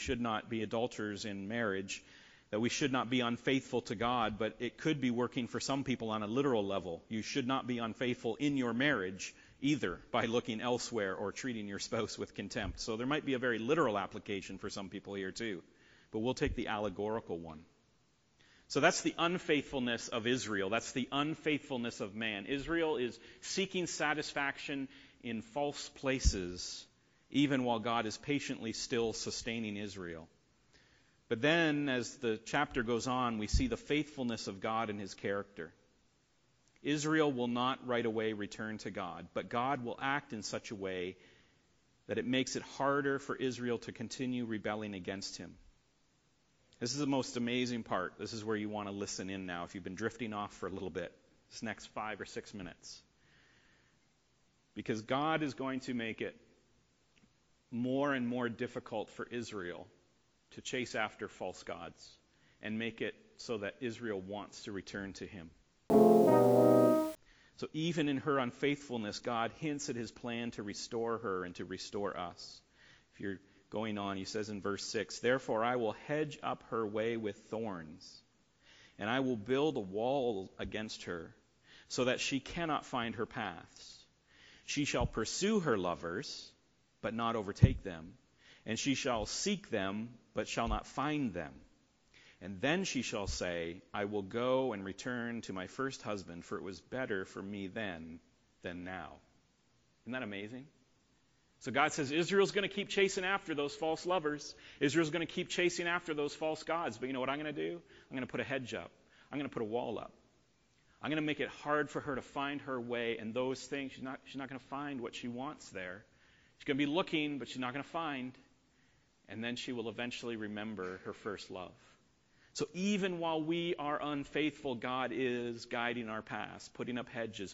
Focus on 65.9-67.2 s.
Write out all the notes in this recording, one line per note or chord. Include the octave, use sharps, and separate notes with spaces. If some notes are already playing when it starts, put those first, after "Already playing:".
Already playing: C#3 F3 A3 C4
B2 G3 C4 D#4
D#4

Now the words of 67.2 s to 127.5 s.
So even in her unfaithfulness, God hints at His plan to restore her and to restore us. If you're going on, he says in verse 6 Therefore I will hedge up her way with thorns, and I will build a wall against her, so that she cannot find her paths. She shall pursue her lovers, but not overtake them, and she shall seek them, but shall not find them. And then she shall say, I will go and return to my first husband, for it was better for me then than now. Isn't that amazing? So God says Israel's going to keep chasing after those false lovers. Israel's going to keep chasing after those false gods. But you know what I'm going to do? I'm going to put a hedge up. I'm going to put a wall up. I'm going to make it hard for her to find her way and those things. She's not, she's not going to find what she wants there. She's going to be looking, but she's not going to find. and then she will eventually remember her first love. So even while we are unfaithful, God is guiding our paths, putting up hedges,